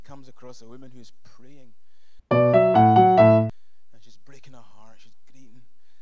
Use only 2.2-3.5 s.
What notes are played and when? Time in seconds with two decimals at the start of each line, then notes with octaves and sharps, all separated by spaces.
2.31 B2 D5
2.53 F#3 E5
2.74 A2 F#5
2.96 F#3 F#5
3.17 A2 E5